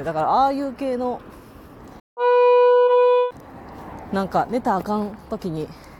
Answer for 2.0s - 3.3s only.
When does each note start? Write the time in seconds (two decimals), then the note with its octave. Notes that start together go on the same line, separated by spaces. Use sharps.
2.19 B4
2.89 B4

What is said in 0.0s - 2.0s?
だからああいう系の、